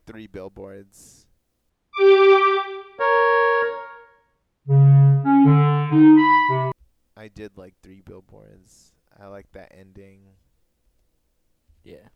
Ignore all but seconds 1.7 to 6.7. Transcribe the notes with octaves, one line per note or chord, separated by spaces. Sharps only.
G4 D6
A#4 C#5
C#3
C#4
D3
D#4
B5
C3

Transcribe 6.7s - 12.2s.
I did like three billboards. I like that ending. yeah,